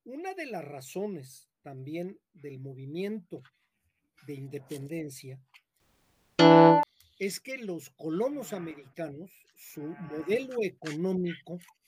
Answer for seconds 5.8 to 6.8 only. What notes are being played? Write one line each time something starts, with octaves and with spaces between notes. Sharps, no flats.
E3 D4